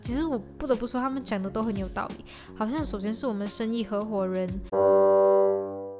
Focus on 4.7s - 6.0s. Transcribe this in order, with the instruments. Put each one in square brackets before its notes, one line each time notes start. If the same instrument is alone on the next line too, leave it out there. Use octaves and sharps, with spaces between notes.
[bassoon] G2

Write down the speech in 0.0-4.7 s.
其实我不得不说，他们讲的都很有道理。好像首先是我们生意合伙人，